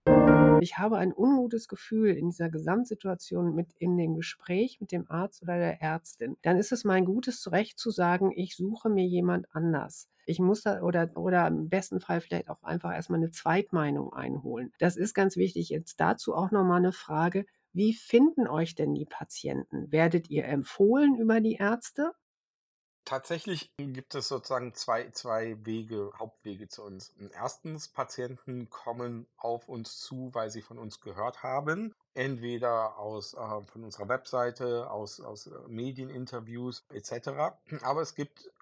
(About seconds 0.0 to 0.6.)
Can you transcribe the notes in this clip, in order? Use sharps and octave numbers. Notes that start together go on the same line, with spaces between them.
D#3 A#3 D4 C5
A#4